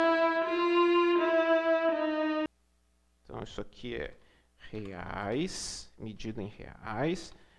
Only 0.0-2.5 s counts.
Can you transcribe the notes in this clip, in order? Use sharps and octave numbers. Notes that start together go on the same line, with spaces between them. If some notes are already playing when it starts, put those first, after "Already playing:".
Already playing: E4
F4
E4
D#4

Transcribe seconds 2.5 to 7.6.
então isso aqui é reais, medido em reais,